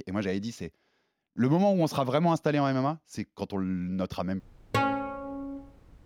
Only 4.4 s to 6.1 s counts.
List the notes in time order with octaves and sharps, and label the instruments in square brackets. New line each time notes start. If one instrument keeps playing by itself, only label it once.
[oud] C#4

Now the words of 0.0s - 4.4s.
Et moi j'avais dit c'est le moment où on sera vraiment installé en MMA, c'est quand on le notera même